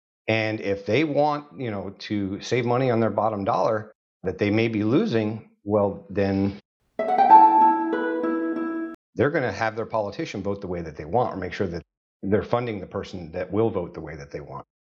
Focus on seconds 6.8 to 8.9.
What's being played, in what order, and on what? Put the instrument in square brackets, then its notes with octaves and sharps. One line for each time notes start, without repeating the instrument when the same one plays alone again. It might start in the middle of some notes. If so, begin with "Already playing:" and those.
[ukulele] E5
F#5
G5
E4 A5
E4
B4
E4
E4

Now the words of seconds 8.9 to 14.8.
they're going to have their politician vote the way that they want or make sure that they're funding the person that will vote the way that they want.